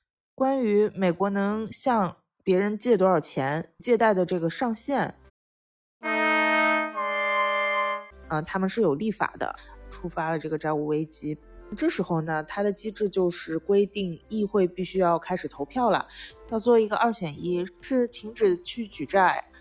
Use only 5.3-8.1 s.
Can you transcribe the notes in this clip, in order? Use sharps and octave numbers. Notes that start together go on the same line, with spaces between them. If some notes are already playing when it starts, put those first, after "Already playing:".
A3 D#4
G#3 D5 C6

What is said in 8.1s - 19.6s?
啊，他们是有立法的，触发了这个债务危机。这时候呢，它的机制就是规定议会必须要开始投票了，要做一个二选一，是停止去举债，